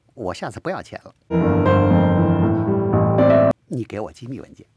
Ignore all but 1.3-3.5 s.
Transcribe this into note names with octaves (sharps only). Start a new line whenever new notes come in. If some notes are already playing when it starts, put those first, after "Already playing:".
Already playing: F2 E3 A#4
G1
G1 C5
F2
E3
A2
G3
A1
C4 D5
E5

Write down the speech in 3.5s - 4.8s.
你给我机密文件。